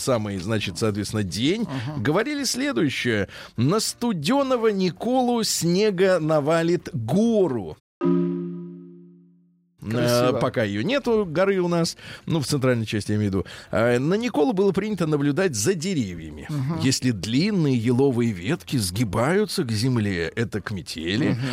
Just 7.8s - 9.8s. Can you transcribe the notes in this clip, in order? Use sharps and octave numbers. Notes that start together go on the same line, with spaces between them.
F3 C#4 F4